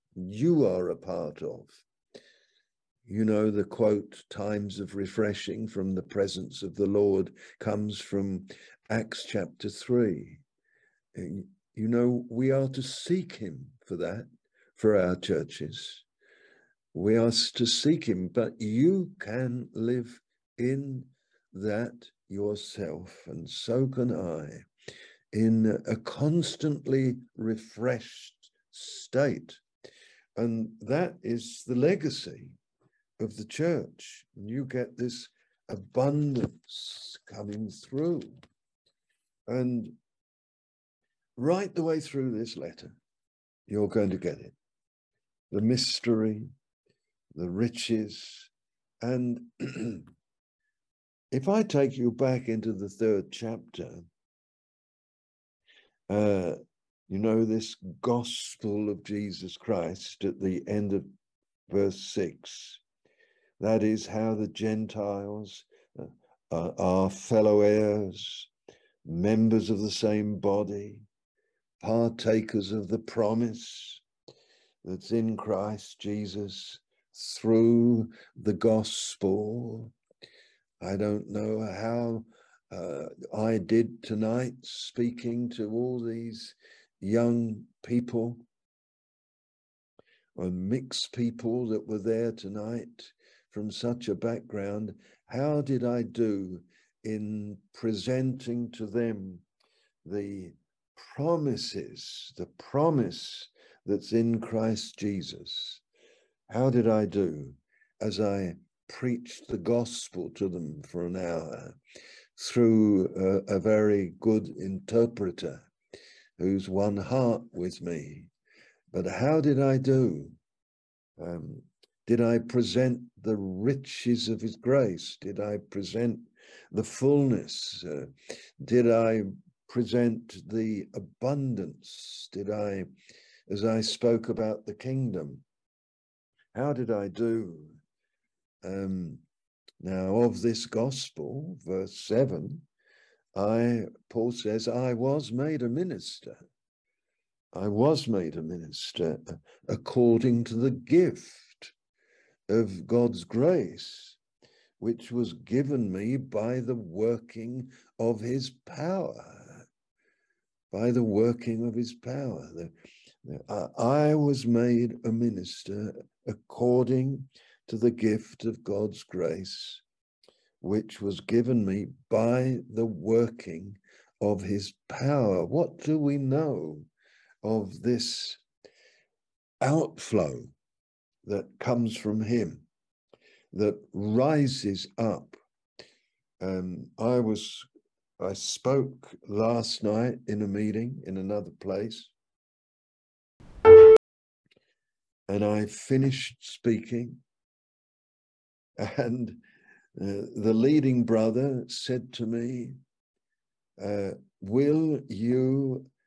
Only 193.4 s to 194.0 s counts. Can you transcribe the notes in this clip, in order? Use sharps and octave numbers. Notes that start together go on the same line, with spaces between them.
A4